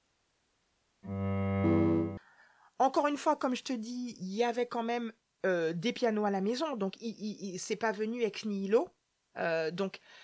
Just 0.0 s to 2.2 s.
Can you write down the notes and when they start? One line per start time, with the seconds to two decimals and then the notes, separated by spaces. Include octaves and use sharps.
1.05 G2
1.63 E2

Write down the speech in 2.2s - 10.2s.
Encore une fois, comme je te dis, il y avait quand même euh, des pianos à la maison, donc il, il, il c'est pas venu ex nihilo. Euh, donc